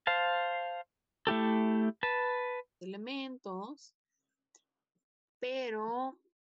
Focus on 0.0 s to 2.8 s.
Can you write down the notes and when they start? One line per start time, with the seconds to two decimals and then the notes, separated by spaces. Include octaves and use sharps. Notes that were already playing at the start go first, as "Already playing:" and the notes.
0.07 C5 F5 A5
1.27 A3 E4 G4 A4
2.03 B4 A5